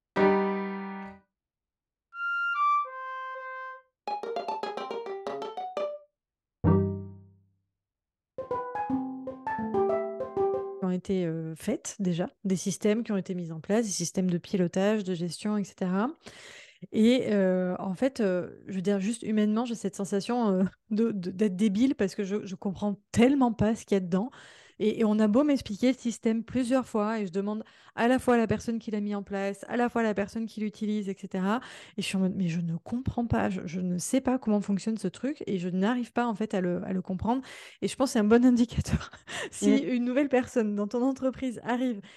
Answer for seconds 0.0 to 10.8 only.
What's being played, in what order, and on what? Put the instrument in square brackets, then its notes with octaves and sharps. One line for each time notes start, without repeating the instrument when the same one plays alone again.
[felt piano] G3 B3 D#4 G4
[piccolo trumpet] F6
D6
C5
C5
[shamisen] G#5
A#4
F5
A5
G#4
C4
A#4
G4
C#3
A4
F#5
D5
[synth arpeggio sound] G2 E3 G3 D#4 G4
[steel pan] C5
B4
G#5
C4
C5
A5
A3
G4
E5
C5
G4
C5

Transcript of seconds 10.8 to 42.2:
ont été euh, faites déjà, des systèmes qui ont été mis en place, des systèmes de pilotage, de gestion, etc. Et euh, en fait, je veux dire, juste humainement, j'ai cette sensation de, d'être débile parce que je, je comprends tellement pas ce qu'il y a dedans. Et, on a beau m'expliquer le système plusieurs fois et je demande à la fois à la personne qui l'a mis en place, à la fois à la personne qui l'utilise, etc. Et je suis en mode, mais je ne comprends pas, je, je ne sais pas comment fonctionne ce truc et je n'arrive pas en fait à le, à le comprendre. Et je pense que c'est un bon indicateur. si une nouvelle personne dans ton entreprise arrive